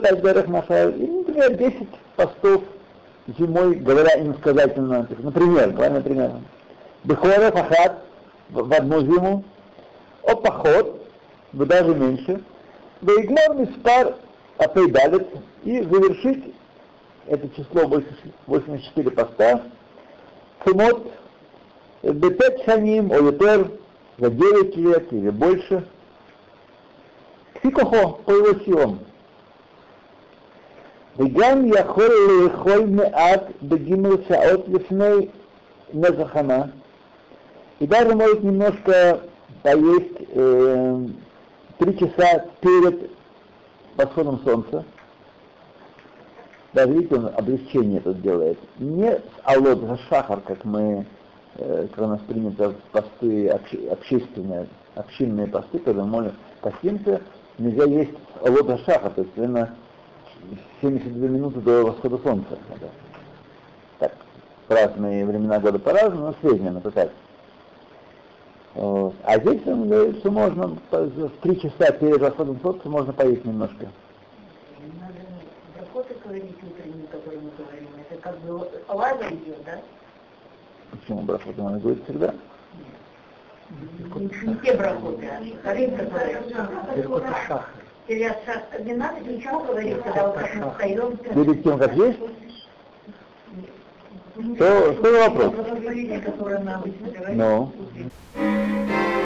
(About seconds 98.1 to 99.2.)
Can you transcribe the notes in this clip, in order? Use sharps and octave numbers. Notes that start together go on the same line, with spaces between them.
D#3 G#3 C#4 D#4 B4
D#3 G3 F4 G4 A4 C5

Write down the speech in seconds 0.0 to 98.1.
альдерах машаев. И, например, 10 постов зимой, говоря им сказательно. Например, правильно, например. Бехора Фахат в одну зиму, о поход, но даже меньше, Вейгмор Миспар Апейдалит и завершить это число 84 поста, Цимот, Бетет Шаним, Оютер, за 9 лет или больше, Кфикохо, по его силам. וגם יכול לאכול מעט בגימל שעות לפני נזחנה, и даже может немножко поесть э, три часа перед восходом солнца, даже видите, он облегчение тут делает. Не с алот за шахар, как мы, э, как у нас принято посты общественные, общинные посты, когда мы постимся, нельзя есть алот за шахар, то есть примерно 72 минуты до восхода солнца. Так, разные времена года по-разному, но среднее, это так. Вот. А здесь он говорит, что можно в три часа перед восходом солнца можно поесть немножко брахоты говорить утренние, которые мы говорим, это как бы лаза идет, да? Почему брахоты надо говорить всегда? Не те брахоты, а шахарим, которые... Брахоты шахар. Не надо ничего говорить, когда вот как мы встаем. Перед тем, как есть? Что, что за вопрос? Ну.